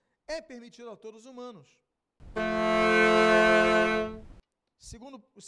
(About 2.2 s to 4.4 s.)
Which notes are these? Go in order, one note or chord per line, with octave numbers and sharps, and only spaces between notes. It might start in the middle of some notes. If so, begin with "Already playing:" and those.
F3 A3